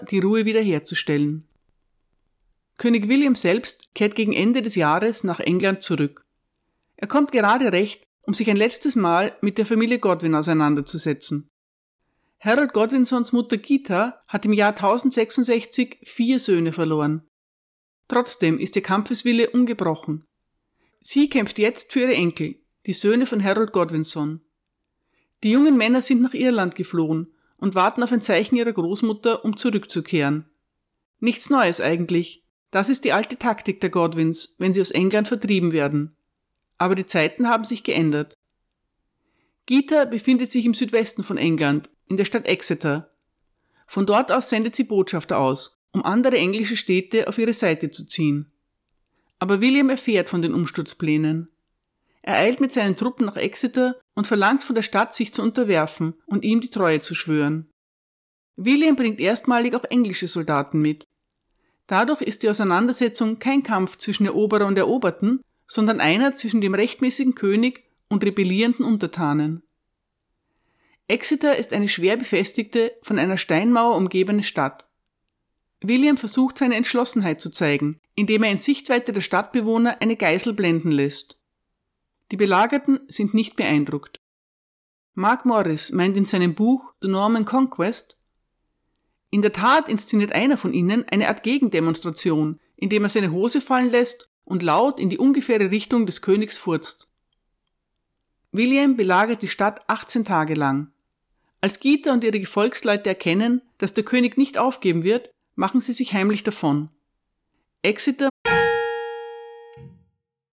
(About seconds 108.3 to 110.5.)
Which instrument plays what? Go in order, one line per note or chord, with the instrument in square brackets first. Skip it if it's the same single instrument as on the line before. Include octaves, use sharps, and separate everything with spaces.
[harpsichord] A#4 G#5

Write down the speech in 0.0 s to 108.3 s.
die Ruhe wiederherzustellen. König William selbst kehrt gegen Ende des Jahres nach England zurück. Er kommt gerade recht, um sich ein letztes Mal mit der Familie Godwin auseinanderzusetzen. Harold Godwinsons Mutter Gita hat im Jahr 1066 vier Söhne verloren. Trotzdem ist ihr Kampfeswille ungebrochen. Sie kämpft jetzt für ihre Enkel, die Söhne von Harold Godwinson. Die jungen Männer sind nach Irland geflohen und warten auf ein Zeichen ihrer Großmutter, um zurückzukehren. Nichts Neues eigentlich. Das ist die alte Taktik der Godwins, wenn sie aus England vertrieben werden. Aber die Zeiten haben sich geändert. Gita befindet sich im Südwesten von England, in der Stadt Exeter. Von dort aus sendet sie Botschafter aus, um andere englische Städte auf ihre Seite zu ziehen. Aber William erfährt von den Umsturzplänen. Er eilt mit seinen Truppen nach Exeter und verlangt von der Stadt, sich zu unterwerfen und ihm die Treue zu schwören. William bringt erstmalig auch englische Soldaten mit. Dadurch ist die Auseinandersetzung kein Kampf zwischen Eroberer und Eroberten, sondern einer zwischen dem rechtmäßigen König und rebellierenden Untertanen. Exeter ist eine schwer befestigte, von einer Steinmauer umgebene Stadt. William versucht seine Entschlossenheit zu zeigen, indem er in Sichtweite der Stadtbewohner eine Geisel blenden lässt. Die Belagerten sind nicht beeindruckt. Mark Morris meint in seinem Buch The Norman Conquest, in der Tat inszeniert einer von ihnen eine Art Gegendemonstration, indem er seine Hose fallen lässt und laut in die ungefähre Richtung des Königs furzt. William belagert die Stadt 18 Tage lang. Als Gita und ihre Gefolgsleute erkennen, dass der König nicht aufgeben wird, machen sie sich heimlich davon. Exeter